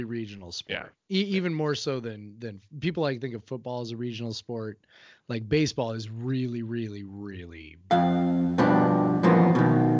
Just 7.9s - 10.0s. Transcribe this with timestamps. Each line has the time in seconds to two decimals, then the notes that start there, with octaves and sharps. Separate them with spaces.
7.91 F2 F5
8.58 G2 B2 F3 B3 D4
9.23 F#2 A#2 E3 F3 A#3 B3
9.55 B2 D#3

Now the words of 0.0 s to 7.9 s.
regional sport. E- even more so than than people like think of football as a regional sport. Like baseball is really, really, really,